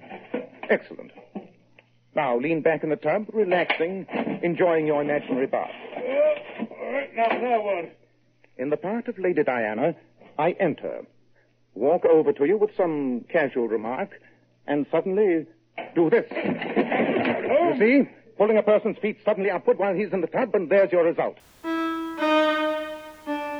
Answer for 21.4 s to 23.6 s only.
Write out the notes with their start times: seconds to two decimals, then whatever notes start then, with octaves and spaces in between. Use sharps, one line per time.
21.64 E4
22.19 D#4
23.27 D4